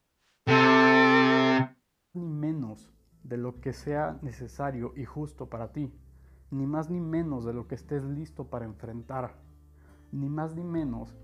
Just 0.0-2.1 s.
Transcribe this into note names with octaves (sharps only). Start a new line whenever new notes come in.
C3 A4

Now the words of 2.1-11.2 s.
ni menos de lo que sea necesario y justo para ti, ni más ni menos de lo que estés listo para enfrentar, ni más ni menos